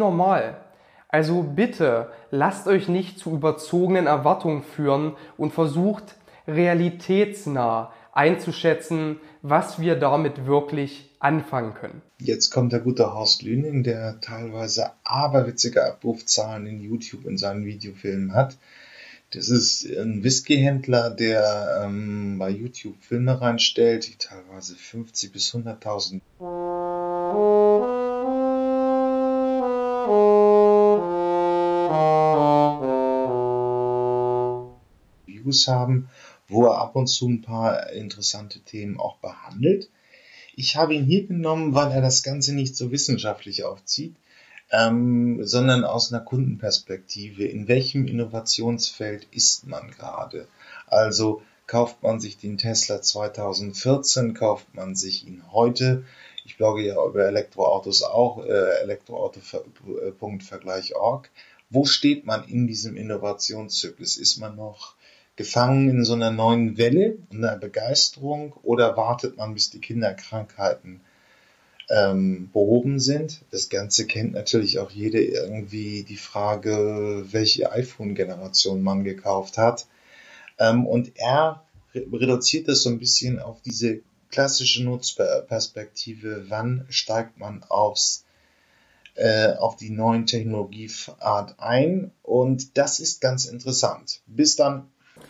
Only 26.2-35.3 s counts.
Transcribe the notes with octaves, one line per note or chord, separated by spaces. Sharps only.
F3
G#3
B3
C4
B3
G#3
F3
D#3
D3
C3
B2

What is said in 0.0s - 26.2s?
normal. Also bitte lasst euch nicht zu überzogenen Erwartungen führen und versucht realitätsnah einzuschätzen, was wir damit wirklich anfangen können. Jetzt kommt der gute Horst Lüning, der teilweise aberwitzige Abrufzahlen in YouTube in seinen Videofilmen hat. Das ist ein Whiskyhändler, der ähm, bei YouTube Filme reinstellt, die teilweise 50 bis 100.000